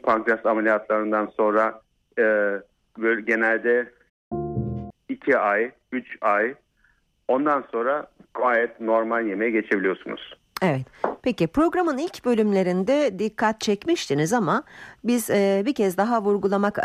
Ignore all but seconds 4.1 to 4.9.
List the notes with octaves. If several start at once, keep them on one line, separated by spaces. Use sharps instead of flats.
D2 F4
E1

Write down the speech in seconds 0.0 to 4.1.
pankreas ameliyatlarından sonra e, böyle genelde